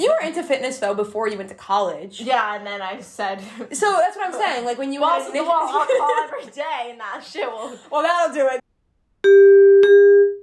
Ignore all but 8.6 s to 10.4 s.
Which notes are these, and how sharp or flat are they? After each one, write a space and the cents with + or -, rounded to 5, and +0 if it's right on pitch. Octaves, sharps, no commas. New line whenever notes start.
G4 +15
G4 +45